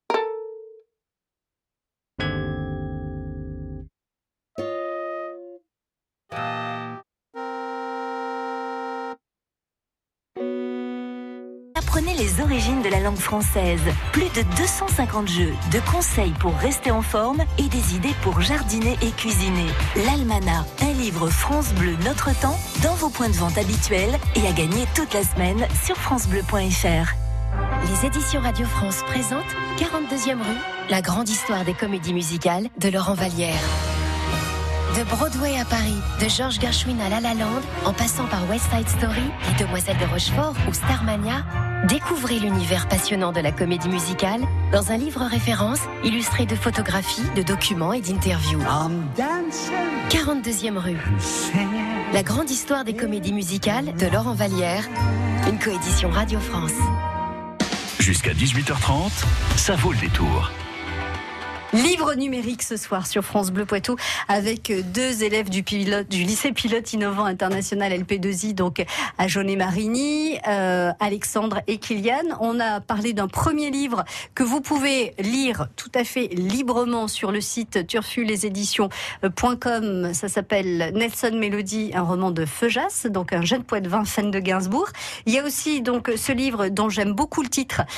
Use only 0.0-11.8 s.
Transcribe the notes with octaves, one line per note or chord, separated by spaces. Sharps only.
A4 A#4
G1 D#2 D3 C4 G4 G#6
F4 C#5 D#5
A#2 E3 G4 D#5 F5 A5
C4 A#4
B3 F#4 C#5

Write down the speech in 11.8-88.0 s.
apprenez les origines de la langue française. Plus de 250 jeux, de conseils pour rester en forme et des idées pour jardiner et cuisiner. L'Almanach, un livre France Bleu Notre Temps dans vos points de vente habituels et à gagner toute la semaine sur francebleu.fr. Les éditions Radio France présentent 42e rue, la grande histoire des comédies musicales de Laurent Vallière. De Broadway à Paris, de George Gershwin à La La Land, en passant par West Side Story, Les Demoiselles de Rochefort ou Starmania, découvrez l'univers passionnant de la comédie musicale dans un livre référence illustré de photographies, de documents et d'interviews. 42e rue. La grande histoire des comédies musicales de Laurent Vallière, une coédition Radio France. Jusqu'à 18h30, ça vaut le détour. Livre numérique ce soir sur France Bleu Poitou avec deux élèves du pilote du lycée pilote innovant international LP2I donc à Jaunet Marigny, euh, Alexandre et Kylian. On a parlé d'un premier livre que vous pouvez lire tout à fait librement sur le site turfuleséditions.com. Ça s'appelle Nelson Mélodie, un roman de Feujas, donc un jeune poète vin fan de Gainsbourg. Il y a aussi donc ce livre dont j'aime beaucoup le titre,